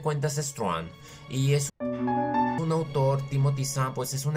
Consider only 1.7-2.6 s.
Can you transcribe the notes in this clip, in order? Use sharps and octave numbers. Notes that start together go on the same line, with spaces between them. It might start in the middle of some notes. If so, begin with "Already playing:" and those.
B2 D5
B2
G#5
D4
B2 A5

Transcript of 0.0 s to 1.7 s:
cuentas es Tron y es